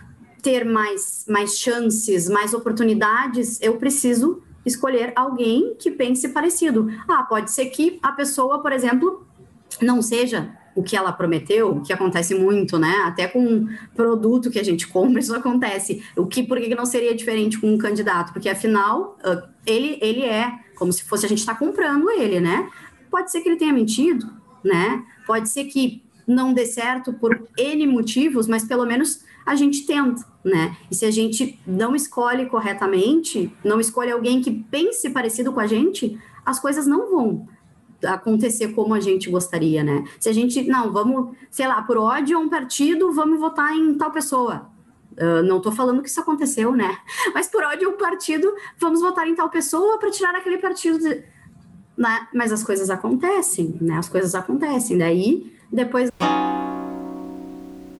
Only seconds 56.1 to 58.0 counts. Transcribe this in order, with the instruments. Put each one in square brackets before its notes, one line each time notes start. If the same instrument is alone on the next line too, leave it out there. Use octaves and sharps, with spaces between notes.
[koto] F#3 B3 C#4 D#4 F4